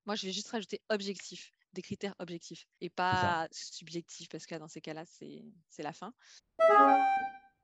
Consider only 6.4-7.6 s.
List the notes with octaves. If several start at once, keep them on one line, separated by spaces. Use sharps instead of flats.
E5
G#4
C#4
G5